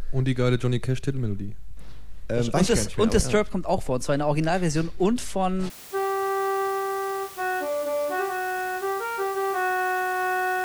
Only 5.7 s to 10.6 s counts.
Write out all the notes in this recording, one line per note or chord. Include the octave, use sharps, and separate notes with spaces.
G4
F#4
D4
D4
F#4
G4
F#4
G4
A#4
G4
G4
F#4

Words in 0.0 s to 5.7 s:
und die geile Johnny Cash Titelmelodie. Ähm, und mehr, und Disturbed kommt auch vor, und zwar in der Originalversion und von